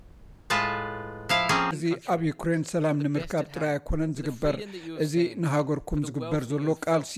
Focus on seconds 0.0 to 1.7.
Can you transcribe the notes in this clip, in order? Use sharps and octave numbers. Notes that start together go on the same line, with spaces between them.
A2 G#3 F4 B4 A5
F3 E4 F5
F3 A#3 C4 C#4 G#4